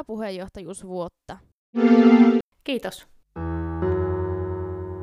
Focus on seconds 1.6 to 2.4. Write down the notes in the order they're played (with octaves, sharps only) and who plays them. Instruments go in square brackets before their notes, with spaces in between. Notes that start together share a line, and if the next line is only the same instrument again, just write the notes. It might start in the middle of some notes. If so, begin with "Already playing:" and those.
[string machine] A#3 B3 G4 A4 F5